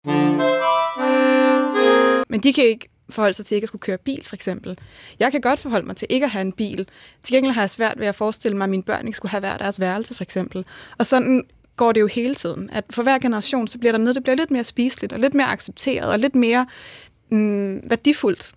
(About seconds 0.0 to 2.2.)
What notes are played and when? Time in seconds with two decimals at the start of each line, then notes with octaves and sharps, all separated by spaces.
0.07 D3 F3
0.39 C5 E5
0.61 E5 B5 D6
0.98 C4 D4
1.75 A#3 C4 G#4